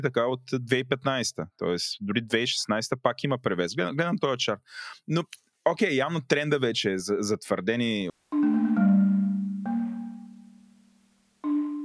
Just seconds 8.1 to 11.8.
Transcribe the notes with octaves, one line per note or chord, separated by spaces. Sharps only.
D4
A3
A#3
A3
G3
A#3
D4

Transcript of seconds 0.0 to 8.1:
така от 2015. Тоест, дори 2016 пак има превес. Гледам, гледам този чар. Но окей, okay, явно тренда вече е затвърдени